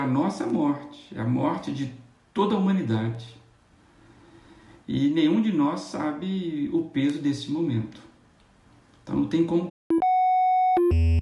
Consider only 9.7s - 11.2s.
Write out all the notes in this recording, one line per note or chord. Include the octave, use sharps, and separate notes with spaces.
E4
F#5
F4
E2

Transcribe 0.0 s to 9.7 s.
a nossa morte, é a morte de toda a humanidade. E nenhum de nós sabe o peso desse momento. Então não tem como